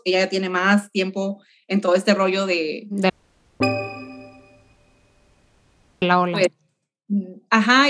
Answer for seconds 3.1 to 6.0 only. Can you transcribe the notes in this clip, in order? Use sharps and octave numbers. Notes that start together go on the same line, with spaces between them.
A2 C4 G4 D5 D#7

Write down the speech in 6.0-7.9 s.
la ola. Pues, ajá,